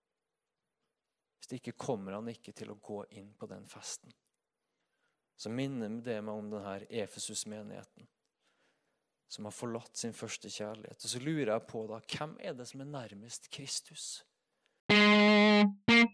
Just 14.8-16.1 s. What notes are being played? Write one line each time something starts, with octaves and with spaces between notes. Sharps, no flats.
G#3
A#3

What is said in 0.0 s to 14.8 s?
Hvis det ikke kommer han ikke til å gå inn på den festen. Så minner det meg om denne Efesus-menigheten som har forlatt sin første kjærlighet. Og Så lurer jeg på da, hvem er det som er nærmest Kristus?